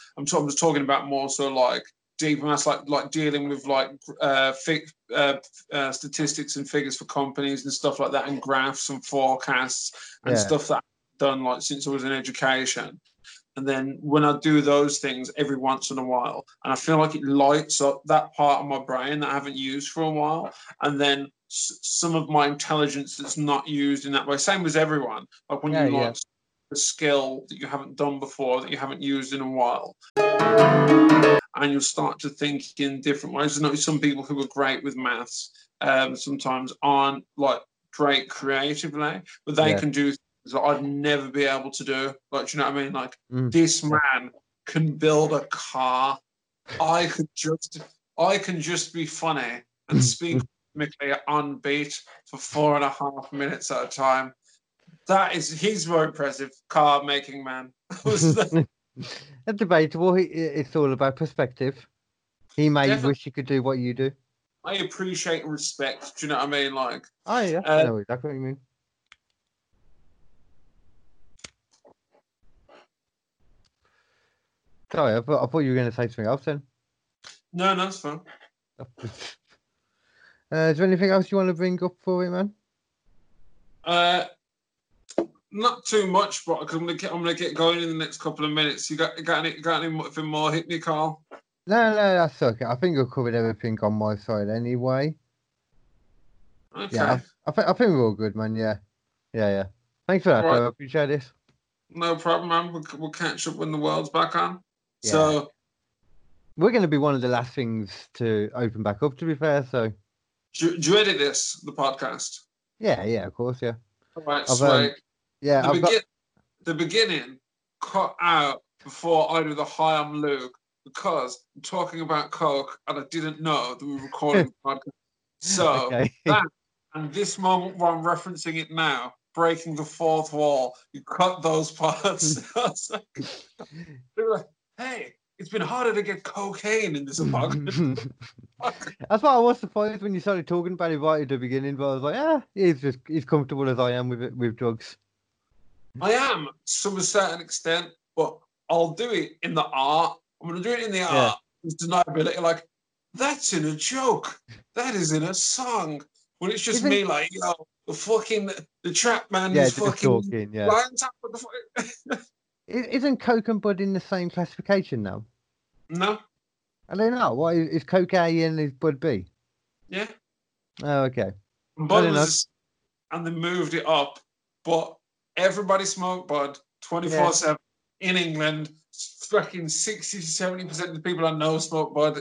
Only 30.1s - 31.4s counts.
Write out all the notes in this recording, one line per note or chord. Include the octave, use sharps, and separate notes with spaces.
G#4 D#5
B2 E3 A3
D3 F3 G3 A#3 B3
C#4 D#4
D3 D#3 G3 A#3 B3 D4
A4 A#4 C5 C#5 D#5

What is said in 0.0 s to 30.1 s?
I'm, t- I'm just talking about more so like deeper maths, like like dealing with like uh, fi- uh, uh, statistics and figures for companies and stuff like that, and graphs and forecasts and Yeah. stuff that I've done like since I was in education. And then when I do those things every once in a while, and I feel like it lights up that part of my brain that I haven't used for a while, and then s- some of my intelligence that's not used in that way. Same as everyone. Like when Yeah, you yeah. like a skill that you haven't done before, that you haven't used in a while,